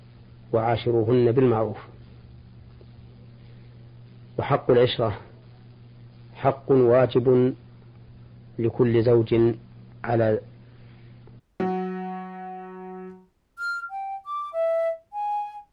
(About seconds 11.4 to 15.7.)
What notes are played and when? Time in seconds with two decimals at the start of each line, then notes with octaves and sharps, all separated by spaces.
11.60 F#3 F#4
13.58 F6
13.90 G5
14.25 D6
14.53 E5
15.12 G#5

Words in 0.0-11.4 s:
وعاشروهن بالمعروف وحق العشرة حق واجب لكل زوج على